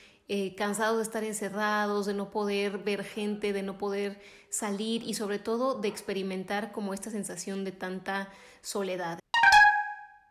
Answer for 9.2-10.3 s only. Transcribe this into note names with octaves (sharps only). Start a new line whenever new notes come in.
A#5
G5
G#5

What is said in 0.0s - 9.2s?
eh, cansados de estar encerrados, de no poder ver gente, de no poder salir y sobre todo de experimentar como esta sensación de tanta soledad.